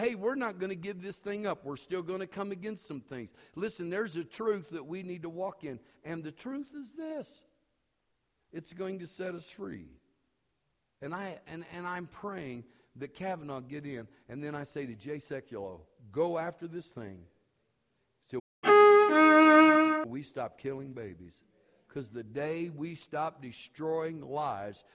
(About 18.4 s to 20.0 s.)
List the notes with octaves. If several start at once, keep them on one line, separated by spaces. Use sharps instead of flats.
G#4
D#4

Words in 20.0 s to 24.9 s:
we stop killing babies. Because the day we stop destroying lives